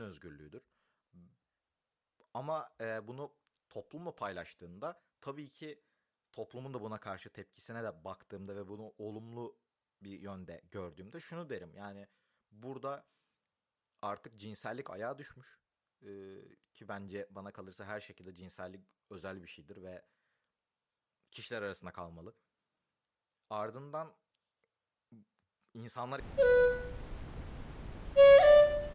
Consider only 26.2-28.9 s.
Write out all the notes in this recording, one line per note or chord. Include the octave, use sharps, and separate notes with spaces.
C#5
B4
C#5
F#5
D5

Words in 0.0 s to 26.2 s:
özgürlüğüdür. Ama e, bunu toplumla paylaştığında tabii ki toplumun da buna karşı tepkisine de baktığımda ve bunu olumlu bir yönde gördüğümde şunu derim. Yani burada artık cinsellik ayağa düşmüş. Ee, ki bence bana kalırsa her şekilde cinsellik özel bir şeydir ve kişiler arasında kalmalı. Ardından insanlar